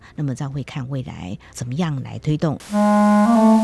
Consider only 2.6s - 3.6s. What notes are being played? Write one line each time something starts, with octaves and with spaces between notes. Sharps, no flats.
G#3
A#3
A3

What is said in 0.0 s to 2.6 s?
那么再会看未来怎么样来推动。